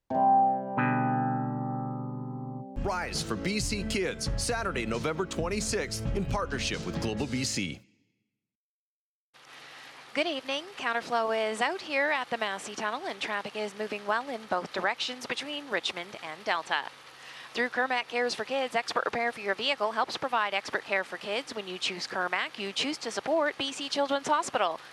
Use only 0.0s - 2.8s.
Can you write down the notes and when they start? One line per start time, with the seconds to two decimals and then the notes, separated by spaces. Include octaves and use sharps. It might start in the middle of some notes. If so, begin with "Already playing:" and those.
0.10 C3 G3
0.77 B2 D3